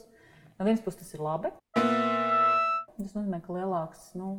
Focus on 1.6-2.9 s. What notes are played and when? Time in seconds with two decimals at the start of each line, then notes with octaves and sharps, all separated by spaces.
1.76 A#2 A#3 B3 E5
2.32 E6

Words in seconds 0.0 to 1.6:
Uh, No vienas puses tas ir labi.